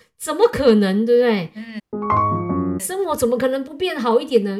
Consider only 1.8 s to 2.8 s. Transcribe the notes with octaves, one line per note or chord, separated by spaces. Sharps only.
G#3
C#6
G#2 C6
C#6
F3
F#2